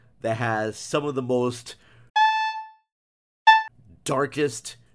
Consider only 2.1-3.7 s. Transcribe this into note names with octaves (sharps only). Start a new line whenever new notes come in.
A5
A5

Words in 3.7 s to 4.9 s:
darkest